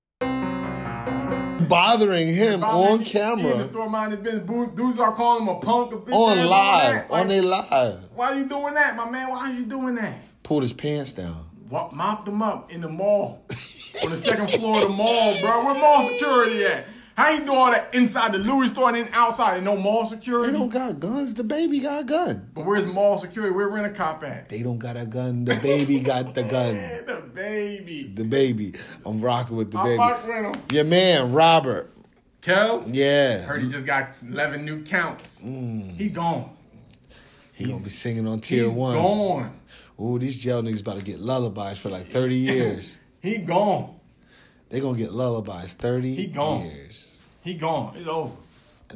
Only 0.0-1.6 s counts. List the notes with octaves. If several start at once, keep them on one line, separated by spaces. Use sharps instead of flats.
C2 C4
F#3
C2
A#2
C2 C4
C#4
F#3 C4